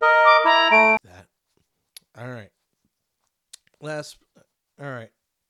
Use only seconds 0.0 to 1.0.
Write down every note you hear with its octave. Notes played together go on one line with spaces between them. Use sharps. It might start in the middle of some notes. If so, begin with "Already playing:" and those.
A#4 D#5
D6
E4 A#5
A3 D7